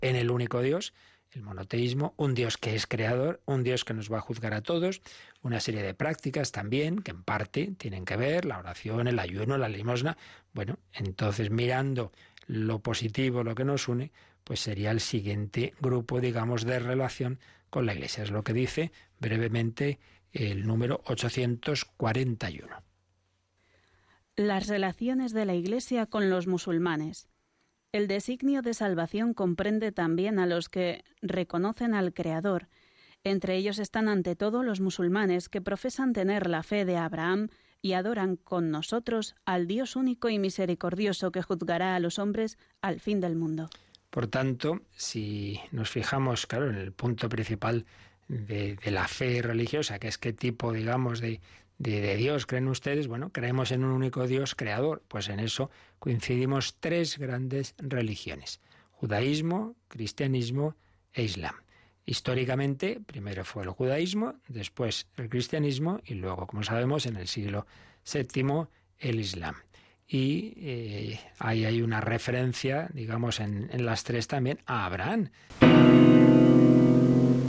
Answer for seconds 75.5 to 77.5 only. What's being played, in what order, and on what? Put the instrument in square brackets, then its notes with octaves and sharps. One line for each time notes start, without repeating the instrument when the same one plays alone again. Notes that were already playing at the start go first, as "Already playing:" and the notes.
[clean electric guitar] C3 D#3 F3 B3 D#4